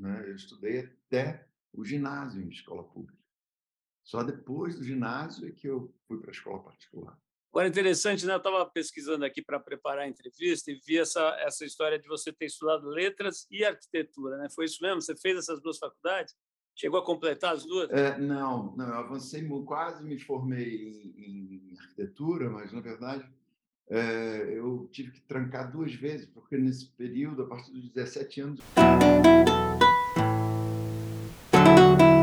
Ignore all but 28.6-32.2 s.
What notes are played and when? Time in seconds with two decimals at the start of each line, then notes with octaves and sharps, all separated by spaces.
28.77 E2 B2 F#3 E4
29.01 D4
29.24 E4
29.47 A4
29.81 B4
30.16 A2 E3
31.53 E2 D3 F#3 A4
31.66 E4
31.77 F#4
31.99 E4